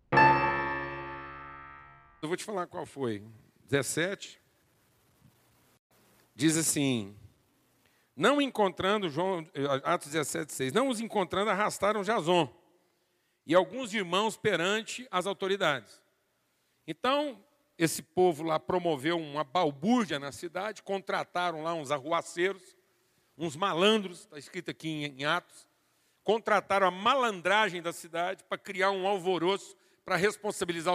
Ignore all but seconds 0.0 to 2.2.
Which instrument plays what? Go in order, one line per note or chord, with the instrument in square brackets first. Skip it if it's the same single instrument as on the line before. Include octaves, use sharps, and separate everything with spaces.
[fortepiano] C#2 A5